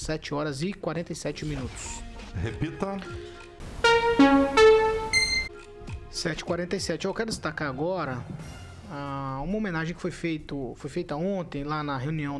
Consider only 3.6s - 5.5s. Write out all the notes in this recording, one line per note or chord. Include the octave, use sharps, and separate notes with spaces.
A#4
C#4
A4
C7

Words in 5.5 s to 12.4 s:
7h47. Eu quero destacar agora ah, uma homenagem que foi, feito, foi feita ontem lá na reunião